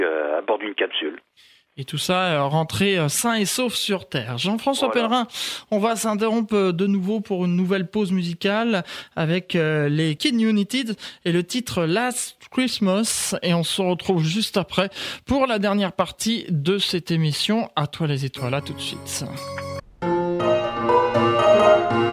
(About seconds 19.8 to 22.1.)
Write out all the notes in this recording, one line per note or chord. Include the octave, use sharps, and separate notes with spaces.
F3
A#2 D#5
D5
A#2
B4
A#2 D5
D#5
G#3
D#5
F5
A#2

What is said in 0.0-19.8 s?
euh, à bord d'une capsule. Et tout ça euh, rentré euh, sain et sauf sur Terre. Jean-François Pellerin, on va s'interrompre euh, de nouveau pour une nouvelle pause musicale avec les Kid United et le titre Last Christmas. Et on se retrouve juste après pour la dernière partie de cette émission. À toi les étoiles, à tout de suite.